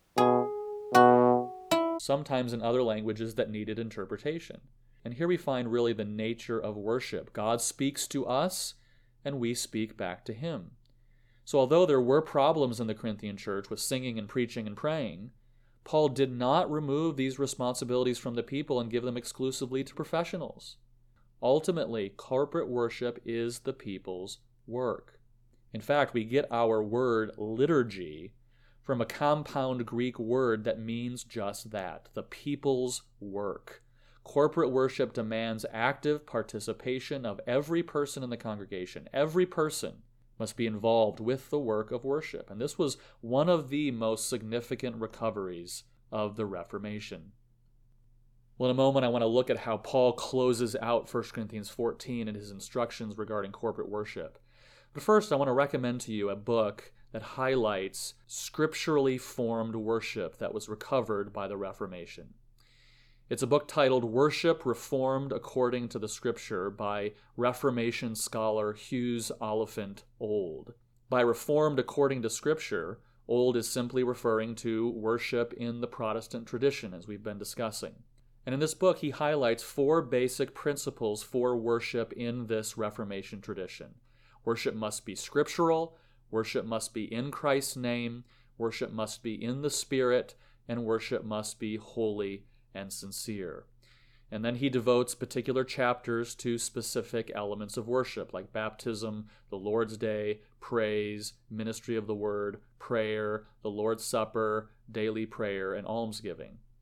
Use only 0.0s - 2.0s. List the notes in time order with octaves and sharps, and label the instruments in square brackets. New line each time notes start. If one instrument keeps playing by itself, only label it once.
[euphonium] B2 [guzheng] G#4
[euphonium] B2 [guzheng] F#4
[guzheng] E4